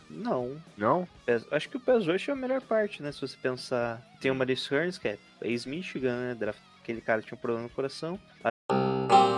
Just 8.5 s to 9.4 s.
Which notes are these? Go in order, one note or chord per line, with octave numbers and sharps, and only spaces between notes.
C2
A#2 G3 C4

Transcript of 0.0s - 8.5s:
Não. Não? Pass- Acho que o pass rush é a melhor parte, né? Se você pensar. Tem o Maurice Hearns, que é ex-Michigan, né? Draft... Aquele cara tinha um problema no coração.